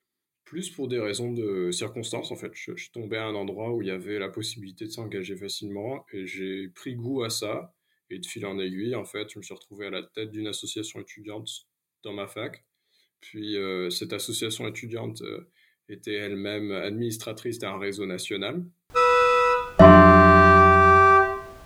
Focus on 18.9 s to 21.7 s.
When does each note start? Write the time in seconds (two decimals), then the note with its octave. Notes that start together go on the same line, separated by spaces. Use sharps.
18.95 B4 D#6 E6
19.79 F2 F#3 D4 G4 E5 C6